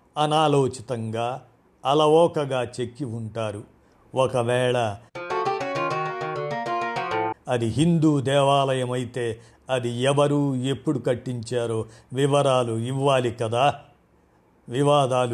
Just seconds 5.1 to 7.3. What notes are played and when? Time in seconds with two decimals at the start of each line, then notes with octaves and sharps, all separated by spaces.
5.15 F3
5.30 A3 F#4
5.45 A3 G4
5.60 C#4 F#4
5.75 D#3 F4
5.90 D#3 F#4
6.06 A#3
6.21 D#3
6.36 D3
6.51 A#3
6.66 A#3 F4
6.81 A#3
6.96 F3 F#4
7.11 A2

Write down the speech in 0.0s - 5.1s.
అనాలోచితంగా అలవోకగా చెక్కి ఉంటారు. ఒకవేళ